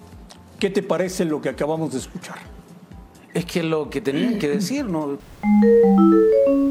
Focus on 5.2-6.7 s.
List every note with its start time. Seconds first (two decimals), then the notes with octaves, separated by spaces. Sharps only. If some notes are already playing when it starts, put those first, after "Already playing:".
5.43 G#3
5.62 A#4
5.83 G3
5.98 E4
6.12 A4
6.32 C#5
6.47 C#4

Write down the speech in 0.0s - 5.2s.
¿qué te parece lo que acabamos de escuchar? Es que lo que tenían que decir, ¿no?